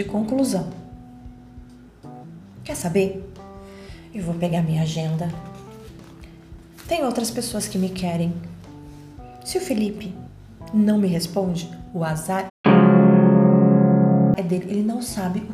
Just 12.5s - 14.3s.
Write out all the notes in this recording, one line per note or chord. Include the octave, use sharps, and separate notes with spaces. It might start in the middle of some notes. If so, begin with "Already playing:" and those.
C#3 F3 F#3 G#3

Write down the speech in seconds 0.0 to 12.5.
conclusão: Quer saber? Eu vou pegar minha agenda. Tem outras pessoas que me querem. Se o Felipe não me responde, o azar